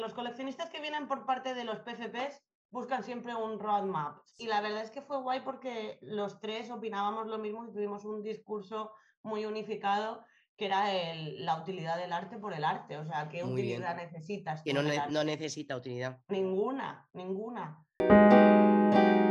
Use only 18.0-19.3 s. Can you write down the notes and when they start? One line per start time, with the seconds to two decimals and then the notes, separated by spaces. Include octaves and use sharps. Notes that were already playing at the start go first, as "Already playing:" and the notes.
Already playing: F#3 B3 D#4 G4
18.10 G#3
18.30 F#3 B3 D#4 G4
18.92 F#3 B3 D#4 G4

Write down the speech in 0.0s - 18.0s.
los coleccionistas que vienen por parte de los PFPs buscan siempre un roadmap. Y la verdad es que fue guay porque los tres opinábamos lo mismo y tuvimos un discurso muy unificado que era la utilidad del arte por el arte. O sea, ¿qué utilidad necesitas? Que no, no, necesita utilidad. Ninguna, ninguna.